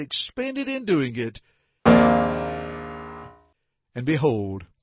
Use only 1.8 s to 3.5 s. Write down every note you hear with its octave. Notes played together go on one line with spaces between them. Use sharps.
A#1 D#2 A#3 C4 D5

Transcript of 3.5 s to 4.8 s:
and behold,